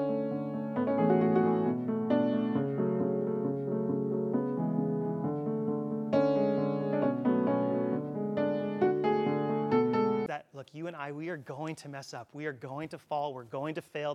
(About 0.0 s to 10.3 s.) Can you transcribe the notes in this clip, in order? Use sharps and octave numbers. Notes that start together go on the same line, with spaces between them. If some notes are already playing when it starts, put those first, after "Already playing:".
Already playing: D3 C#4
A3
D3
A3
A2 B3
C#4
E3 A3 G#4
F#4
A2 F#4
F#4
E3 A3
B2
A3
B2 D4
A3
C#3
F#3 A3
C#3
F#3 A3
C#3
F#3 A3
C#3
F#3 A3
C#3 B3
E3 G#3
C#3
E3 G#3
D3
A3
D3
A3
D3 C#4
G#3
D3
G#3
D4
B2 C#4
F#3 A3 B3
B2 C#4
F#3 A3
D3
G#3
D3 D4
G#3
D3 F#4
A3 G#4
D3
A3
B2 A4
G#3 A4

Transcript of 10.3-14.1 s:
that, look, you and I, we are going to mess up. We are going to fall. We're going to fail.